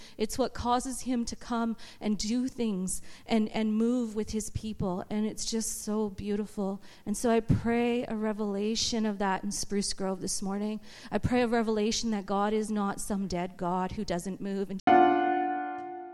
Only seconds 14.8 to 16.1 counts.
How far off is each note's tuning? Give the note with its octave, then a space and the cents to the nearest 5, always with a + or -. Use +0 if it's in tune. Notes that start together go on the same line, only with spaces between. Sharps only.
D4 +0 F4 +5 F#5 +0